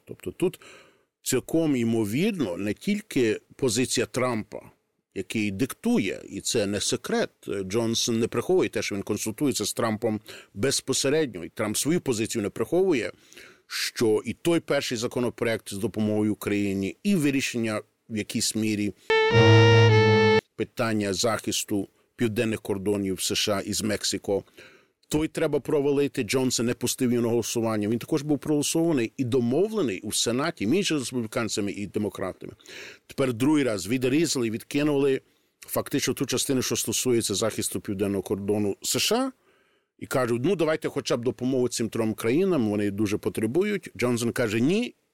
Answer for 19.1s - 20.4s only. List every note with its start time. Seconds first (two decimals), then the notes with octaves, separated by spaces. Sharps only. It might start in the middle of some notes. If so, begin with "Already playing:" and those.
Already playing: A4
19.32 A2 A#4
19.91 G#2 A4